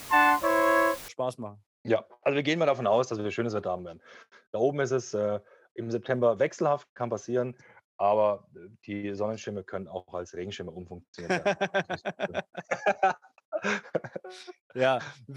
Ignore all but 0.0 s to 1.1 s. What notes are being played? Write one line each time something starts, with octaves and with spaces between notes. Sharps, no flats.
D4 F#5 A5 C6
E4 C5 C#5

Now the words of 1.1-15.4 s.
Spaß machen. Ja, also wir gehen mal davon aus, dass wir schönes Wetter haben werden. Da oben ist es äh, im September wechselhaft, kann passieren, aber die Sonnenschirme können auch als Regenschirme umfunktioniert werden. Ja,